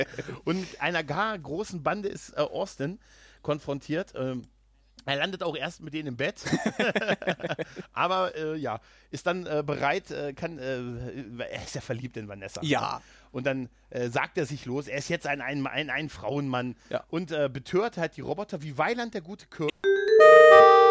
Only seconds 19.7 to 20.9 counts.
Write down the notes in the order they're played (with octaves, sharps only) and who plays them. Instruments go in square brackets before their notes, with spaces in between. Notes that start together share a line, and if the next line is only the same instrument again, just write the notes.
[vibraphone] G4
G#4
A4
[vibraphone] A#4 [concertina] D#5
[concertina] G4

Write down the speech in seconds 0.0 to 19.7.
Und mit einer gar großen Bande ist äh, Austin konfrontiert. Ähm, er landet auch erst mit denen im Bett, aber äh, ja, ist dann äh, bereit, äh, kann, äh, er ist ja verliebt in Vanessa. Ja. Und dann äh, sagt er sich los, er ist jetzt ein, ein, ein, ein Frauenmann Ja. und äh, betört halt die Roboter wie Weiland der gute Kirk.